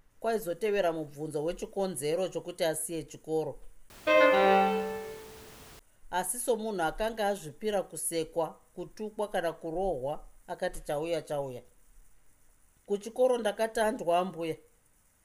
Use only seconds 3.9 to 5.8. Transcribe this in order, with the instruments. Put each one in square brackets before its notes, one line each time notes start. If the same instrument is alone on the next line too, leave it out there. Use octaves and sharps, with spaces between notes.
[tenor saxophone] D#4 [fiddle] C5
[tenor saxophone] D4
G3
[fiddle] A4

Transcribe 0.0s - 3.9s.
kwaizotevera mubvunzo wechikonzero chokuti asiye chikoro.